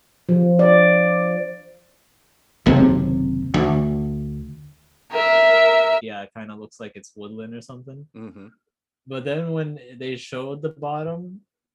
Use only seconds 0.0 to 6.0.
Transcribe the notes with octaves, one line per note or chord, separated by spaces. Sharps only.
F3
D5
F#1 D#2 C3 C4
D2
A#4 E5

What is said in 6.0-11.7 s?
yeah, it kind of looks like it's woodland or something. hmm But then when they showed the bottom,